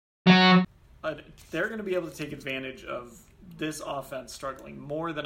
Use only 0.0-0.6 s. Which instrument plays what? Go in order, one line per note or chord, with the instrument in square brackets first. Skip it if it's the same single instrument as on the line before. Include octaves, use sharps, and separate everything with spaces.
[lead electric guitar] F#3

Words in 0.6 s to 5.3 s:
a, they're going to be able to take advantage of this offense struggling more than